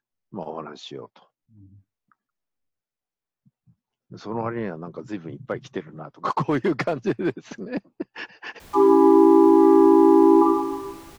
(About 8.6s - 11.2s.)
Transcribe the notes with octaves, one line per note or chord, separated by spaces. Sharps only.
C#4 E4 G4